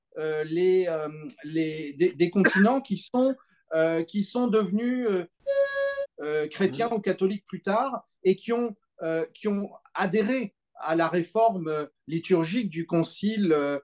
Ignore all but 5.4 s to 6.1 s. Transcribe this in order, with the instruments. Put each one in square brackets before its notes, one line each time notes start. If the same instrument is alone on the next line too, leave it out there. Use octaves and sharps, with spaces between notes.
[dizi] C#5